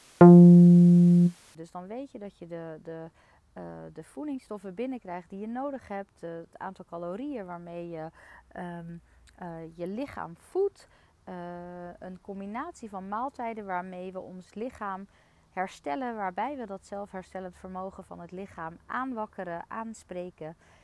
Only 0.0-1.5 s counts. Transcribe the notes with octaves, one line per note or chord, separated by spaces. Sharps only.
F3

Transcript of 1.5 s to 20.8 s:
Dus dan weet je dat je de, de, de voedingsstoffen binnenkrijgt die je nodig hebt, het aantal calorieën waarmee je um, je lichaam voedt. Uh, een combinatie van maaltijden waarmee we ons lichaam herstellen, waarbij we dat zelfherstellend vermogen van het lichaam aanwakkeren, aanspreken.